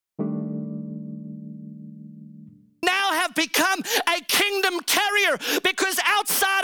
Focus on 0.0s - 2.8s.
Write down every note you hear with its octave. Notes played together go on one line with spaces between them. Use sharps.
D#3 G3 A3 D4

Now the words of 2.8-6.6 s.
now have become a kingdom carrier because outside